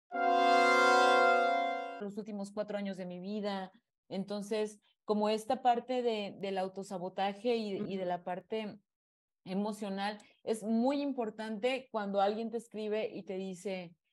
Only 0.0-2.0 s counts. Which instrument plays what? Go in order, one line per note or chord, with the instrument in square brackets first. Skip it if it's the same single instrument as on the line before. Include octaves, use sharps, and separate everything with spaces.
[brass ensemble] B3 C#4 F#4 C5 F5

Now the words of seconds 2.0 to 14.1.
los últimos cuatro años de mi vida. Entonces, como esta parte de, del autosabotaje y, y de la parte emocional, es muy importante cuando alguien te escribe y te dice,